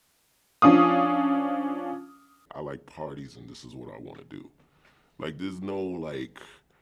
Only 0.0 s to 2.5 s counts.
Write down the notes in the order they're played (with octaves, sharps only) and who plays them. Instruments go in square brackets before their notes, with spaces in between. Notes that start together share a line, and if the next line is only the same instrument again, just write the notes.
[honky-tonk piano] F3 C#4 D4 F5 D#6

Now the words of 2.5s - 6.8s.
I like parties, and this is what I want to do." Like, there's no like